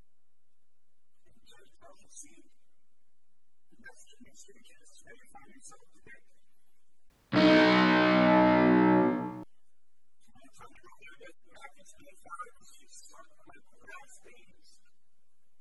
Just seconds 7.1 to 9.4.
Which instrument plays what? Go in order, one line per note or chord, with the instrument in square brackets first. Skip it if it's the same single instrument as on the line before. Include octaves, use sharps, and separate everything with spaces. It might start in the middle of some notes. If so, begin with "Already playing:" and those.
[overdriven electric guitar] B1 D#4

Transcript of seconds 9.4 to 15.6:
I'm trying to go there, but in 25, because she's talking about the last days